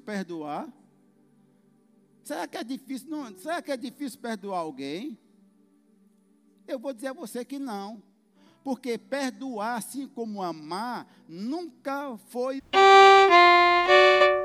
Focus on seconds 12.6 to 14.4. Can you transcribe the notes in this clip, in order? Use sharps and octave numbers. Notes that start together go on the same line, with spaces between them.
G4
F4
F#4 D5